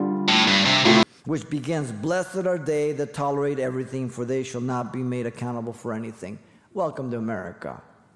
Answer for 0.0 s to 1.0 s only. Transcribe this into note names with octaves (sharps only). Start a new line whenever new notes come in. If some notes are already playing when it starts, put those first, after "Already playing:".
Already playing: D3 G3 F4
A2
G2
C3
A2 C3 A3 F4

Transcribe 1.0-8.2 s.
which begins Blessed are they that tolerate everything, for they shall not be made accountable for anything. Welcome to America.